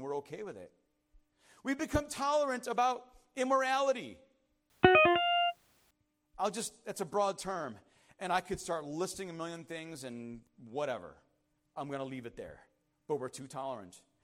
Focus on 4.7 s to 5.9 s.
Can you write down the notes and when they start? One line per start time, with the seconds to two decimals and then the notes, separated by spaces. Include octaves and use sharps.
4.84 F#4
4.95 D#5
5.05 F4
5.16 F5